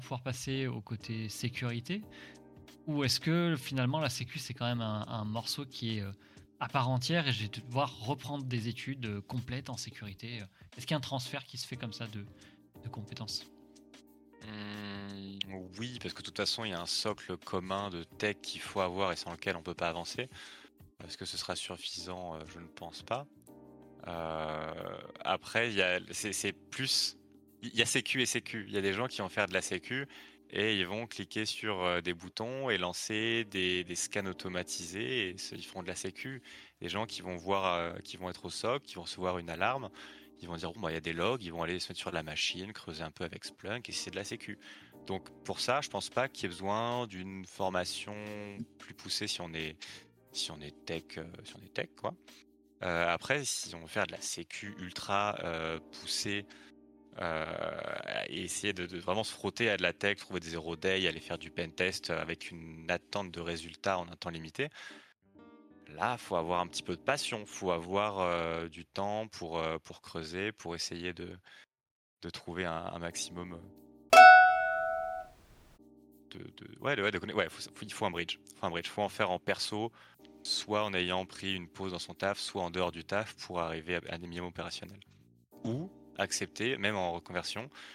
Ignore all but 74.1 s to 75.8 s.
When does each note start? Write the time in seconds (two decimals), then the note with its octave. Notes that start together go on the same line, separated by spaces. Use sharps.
74.13 E5 F#5